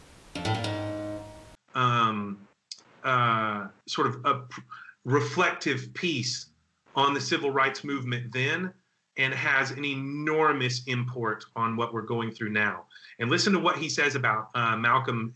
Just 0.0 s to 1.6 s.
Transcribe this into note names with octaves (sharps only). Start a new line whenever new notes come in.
F2
A2
A#2
G#2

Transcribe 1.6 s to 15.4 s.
um, uh, sort of a reflective piece on the civil rights movement then and has an enormous import on what we're going through now. And listen to what he says about uh, Malcolm